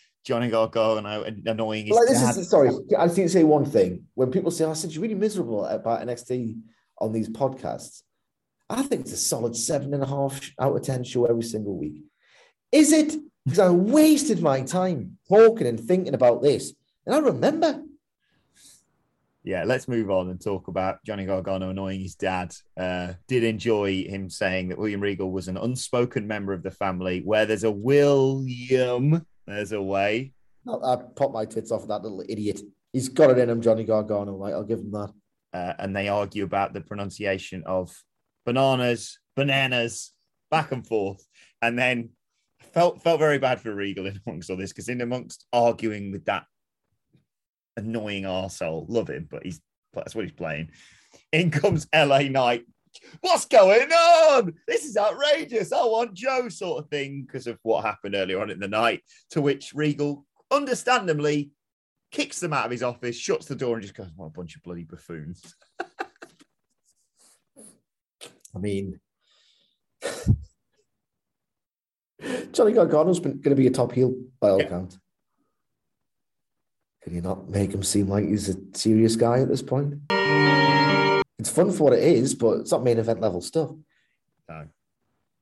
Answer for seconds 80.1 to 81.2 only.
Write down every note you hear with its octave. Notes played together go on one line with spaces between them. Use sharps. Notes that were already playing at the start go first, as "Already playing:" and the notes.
Already playing: G3 A#4
D3
C#4
D3
G3